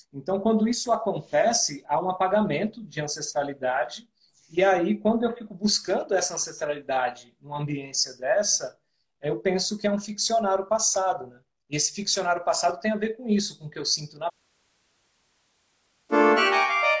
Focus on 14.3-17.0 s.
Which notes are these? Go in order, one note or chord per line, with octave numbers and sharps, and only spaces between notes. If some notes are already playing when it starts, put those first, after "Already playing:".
A3 A#3 D4 F4 A4
G4 E5 G5 C#6 F6 F#6
G5 G#5 A#5 C#6 D6 G6
F5 D6
D5 D#5 A#5 D6